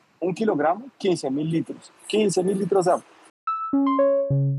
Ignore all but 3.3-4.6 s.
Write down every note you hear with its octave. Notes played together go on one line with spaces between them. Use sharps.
E6
C#4
C6
C#5
C#3